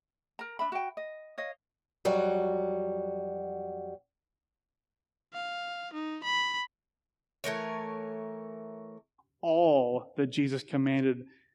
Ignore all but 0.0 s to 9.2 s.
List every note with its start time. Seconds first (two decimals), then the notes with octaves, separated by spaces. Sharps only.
0.39 A#4 A#5
0.59 D4 E5 B5
0.72 F#4 G5
0.97 D#5
1.38 C#5 D#5 F5
2.05 F2 F#3 G3 F#4
5.33 F5
5.93 D#4
6.24 B5
7.44 E3 A3 A#4 C#5